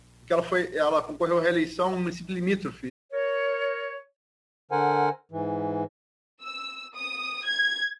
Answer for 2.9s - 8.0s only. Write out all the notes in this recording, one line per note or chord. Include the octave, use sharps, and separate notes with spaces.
A#4 C#5
D3 A#4 C5 F#5 G#5
G#2 E3
E6
D#6
G#6